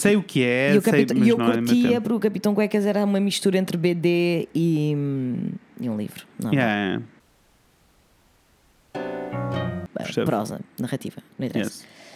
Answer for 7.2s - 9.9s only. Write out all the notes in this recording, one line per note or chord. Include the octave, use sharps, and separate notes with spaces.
C3 F#3 B3 D4
B1 C#4
F#2 F3 D#5